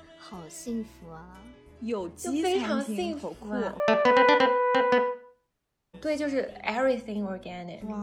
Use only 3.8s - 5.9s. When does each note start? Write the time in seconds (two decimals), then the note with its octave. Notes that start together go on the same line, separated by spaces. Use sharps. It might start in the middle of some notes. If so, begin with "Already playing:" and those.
Already playing: D5
3.88 A3
4.05 B3 B4
4.17 C4
4.29 D4
4.40 C4 B4
4.75 C4
4.92 B3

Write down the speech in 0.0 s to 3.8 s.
好幸福啊！有机非常幸福啊！